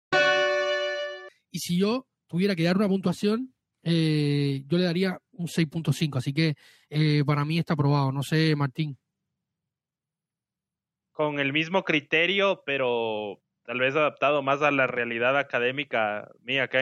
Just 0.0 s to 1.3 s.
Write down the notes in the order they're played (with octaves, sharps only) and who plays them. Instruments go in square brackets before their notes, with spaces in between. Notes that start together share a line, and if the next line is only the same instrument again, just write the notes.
[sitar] F#4 [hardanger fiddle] D5